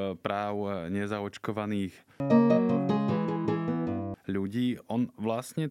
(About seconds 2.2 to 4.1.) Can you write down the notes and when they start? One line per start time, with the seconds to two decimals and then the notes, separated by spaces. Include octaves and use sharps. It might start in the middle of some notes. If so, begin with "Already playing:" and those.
Already playing: C#3
2.30 A#3 D#5
2.50 F#3 D#5
2.69 C#3 C5
2.89 G#3 G#4
3.08 E3 G4
3.28 G#3 G#4
3.48 E3 G#4
3.68 B3
3.87 G2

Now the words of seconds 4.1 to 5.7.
ľudí. On vlastne